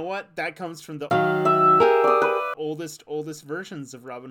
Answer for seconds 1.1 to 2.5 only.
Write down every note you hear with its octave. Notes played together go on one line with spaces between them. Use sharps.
D#3 F#3 F5
E5
G4 G#4 A#4
D5 D#6
B4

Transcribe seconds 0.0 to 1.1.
what? That comes from the